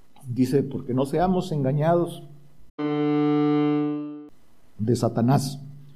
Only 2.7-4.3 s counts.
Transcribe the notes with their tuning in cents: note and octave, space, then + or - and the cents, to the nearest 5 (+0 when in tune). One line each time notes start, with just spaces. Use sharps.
D3 +15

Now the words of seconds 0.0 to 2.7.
Dice, porque no seamos engañados